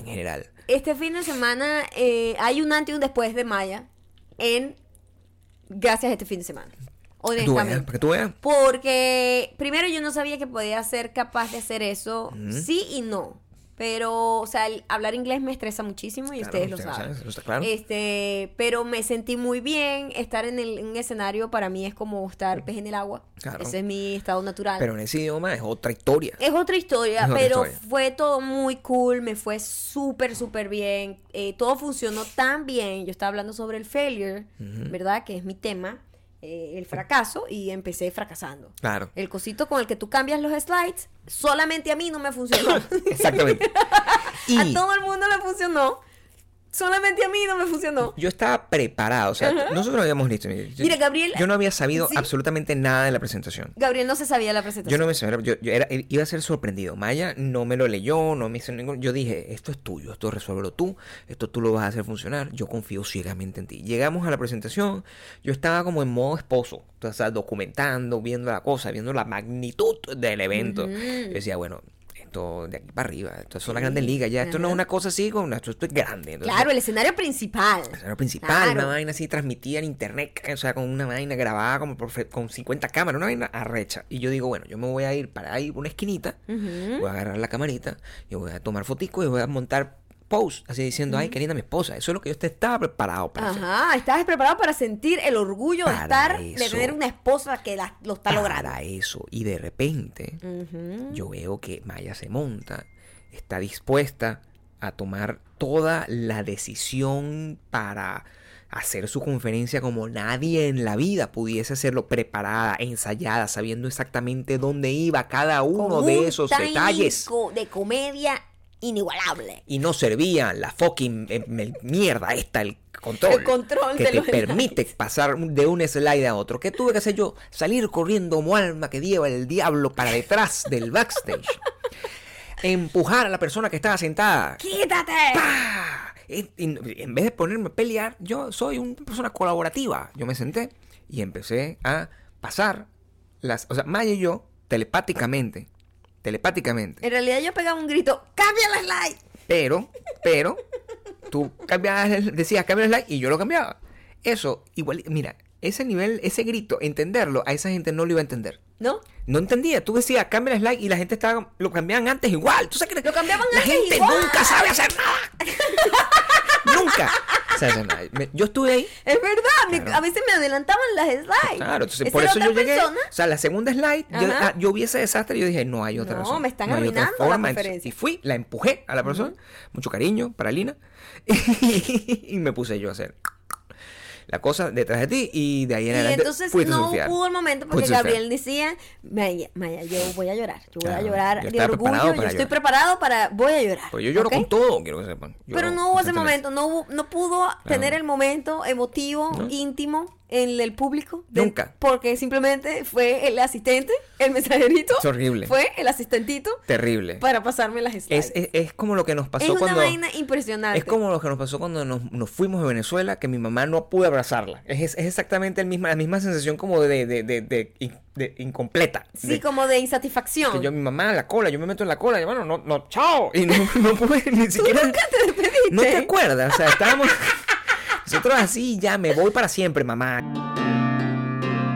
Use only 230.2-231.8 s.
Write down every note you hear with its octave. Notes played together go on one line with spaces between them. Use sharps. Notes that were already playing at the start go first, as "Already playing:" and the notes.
Already playing: D3 A#3
D4
C3 A#3 D4
G4
C3 G3 A#3 C5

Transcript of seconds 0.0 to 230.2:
general. Este fin de semana eh, hay un antes y un después de Maya en gracias a este fin de semana. Honestamente. para que tú veas. Porque primero yo no sabía que podía ser capaz de hacer eso, sí y no. Pero, o sea, el hablar inglés me estresa muchísimo y Claro, ustedes lo saben. saben, eso está claro. Este, pero me sentí muy bien. Estar en el, en escenario para mí es como estar pez en el agua. Claro. Ese es mi estado natural. Pero en ese idioma es otra historia. Es otra historia, Es otra pero historia. fue todo muy cool, me fue súper, súper bien. Eh, todo funcionó tan bien. Yo estaba hablando sobre el failure, ¿verdad? Que es mi tema, eh, el fracaso, y empecé fracasando. Claro. El cosito con el que tú cambias los slides, solamente a mí no me funcionó. Exactamente. Y a todo el mundo le funcionó. Solamente a mí no me funcionó. yo estaba preparado. O sea, nosotros habíamos listo. Mira, yo- Mira, Gabriel- Yo no había sabido Sí. absolutamente nada de la presentación. Gabriel no se sabía la Yo presentación. no me sabía, yo, yo era, iba a ser sorprendido. Maya no me lo leyó, no me hizo ningún. Yo dije, esto es tuyo, esto resuélvelo tú, esto tú lo vas a hacer funcionar. Yo confío ciegamente en ti. Llegamos a la presentación, yo estaba como en modo esposo, o sea, documentando, viendo la cosa, viendo la magnitud del evento. Yo decía, bueno, esto de aquí para arriba, esto son las grandes ligas, ya esto no es una cosa así, con esto, esto es grande. Entonces, Claro, el escenario principal. el escenario principal, Claro. una vaina así transmitida en internet, o sea, con una vaina grabada como por con 50 cámaras, una vaina arrecha. Y yo digo, bueno, yo me voy a ir para ahí una esquinita, voy a agarrar la camarita, y voy a tomar fotico y voy a montar post, así diciendo, ay, qué linda mi esposa. Eso es lo que yo te estaba preparado para hacer. Ajá, estabas preparado para sentir el orgullo de estar, de tener una esposa que la- lo está logrando. Para eso. Y de repente, yo veo que Maya se monta, está dispuesta a tomar toda la decisión para hacer su conferencia como nadie en la vida pudiese hacerlo preparada, ensayada, sabiendo exactamente dónde iba cada uno Con de esos detalles. de comedia inigualable. Y no servía la fucking eh, mierda esta, el control. El control que de te los permite pasar de un slide a otro. ¿Qué tuve que hacer yo? Salir corriendo como alma que lleva el diablo para detrás del backstage. Empujar a la persona que estaba sentada. ¡Quítate! ¡Pah! En vez de ponerme a pelear, yo soy una persona colaborativa. Yo me senté y empecé a pasar las. O sea, Maya y yo, telepáticamente, telepáticamente, En realidad yo pegaba un grito, ¡cambia la slide! pero, pero, tú cambiabas, decías cambia el slide y yo lo cambiaba. Eso, igual, mira, ese nivel, ese grito, entenderlo, a esa gente no lo iba a entender. ¿No? No entendía, tú decías cambia el slide y la gente estaba, lo cambiaban antes igual. ¿Tú sabes que Lo cambiaban la antes gente igual. nunca sabe hacer nada. nunca sabe hacer nada. Me- Yo estuve ahí. Es verdad, me- Claro. a veces me adelantaban las slides. Claro, entonces por eso yo llegué. persona. O sea, la segunda slide, yo, ah, yo vi ese desastre y yo dije, no hay otra No, razón. me están no arruinando la forma. Conferencia. y fui, la empujé a la persona, mucho cariño para Lina, y me puse yo a hacer la cosa detrás de ti y de ahí en Y adelante entonces fuiste no surfear. hubo el momento porque Fuiste surfear. Gabriel decía, Maya, Maya, yo voy a llorar, yo voy a llorar de orgullo, yo estoy preparado para, voy a llorar. Pues yo lloro con todo, quiero que sepan. Pero no hubo ese momento, no hubo, no pudo tener el momento emotivo, No. íntimo en el público. de- Nunca. Porque simplemente fue el asistente, el mensajerito. Es horrible. Fue el asistentito Terrible. para pasarme las slides. Es, es, es como lo que nos pasó Es una cuando... vaina impresionante. Es como lo que nos pasó cuando nos, nos fuimos de Venezuela, que mi mamá no pudo abrazarla. Es, es exactamente el misma, la misma sensación como de, de, de, de in- de incompleta. Sí, como de insatisfacción. que yo, mi mamá, la cola, yo me meto en la cola y bueno, no, no, chao. Y no, no pude ni Tú siquiera... nunca te despediste. ¿No te acuerdas? O sea, estábamos... Nosotros así, ya me voy para siempre, mamá.